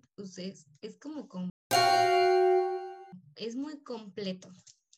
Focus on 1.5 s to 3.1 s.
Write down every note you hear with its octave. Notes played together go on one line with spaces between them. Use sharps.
F#4 F5 G5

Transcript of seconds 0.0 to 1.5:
pues es, es como,